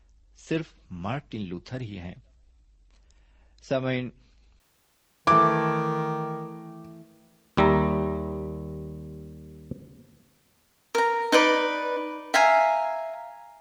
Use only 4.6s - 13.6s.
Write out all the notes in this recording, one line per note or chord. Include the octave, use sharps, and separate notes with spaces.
D#3 E3 A3 D6
D#2 G3 E5 A#5
A#4 A#5
D#4 B4 D5 B5
E5 F5 G#5 A#5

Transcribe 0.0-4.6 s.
صرف مارٹن لوتھر ہی ہیں۔ سمعین